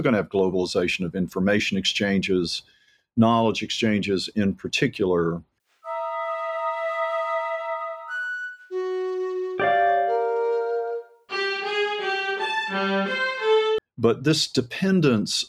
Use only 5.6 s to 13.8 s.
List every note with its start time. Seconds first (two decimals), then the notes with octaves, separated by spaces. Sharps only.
5.85 E5 A#5 D#6 E6
8.09 F#6
8.71 F#4
9.60 G4 C#5 D5 F5
10.07 A#4
11.30 G4
11.65 G#4
12.01 G4
12.40 A5
12.71 G3
13.07 C5
13.39 A4